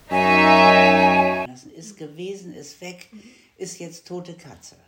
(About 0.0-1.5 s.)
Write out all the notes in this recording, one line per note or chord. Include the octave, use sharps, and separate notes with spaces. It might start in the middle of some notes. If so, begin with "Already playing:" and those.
F#2 D#4 C#5 E5 G#5